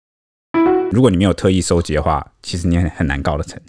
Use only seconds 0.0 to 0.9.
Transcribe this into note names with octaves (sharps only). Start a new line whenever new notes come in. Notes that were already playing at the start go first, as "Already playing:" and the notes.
E4
F#4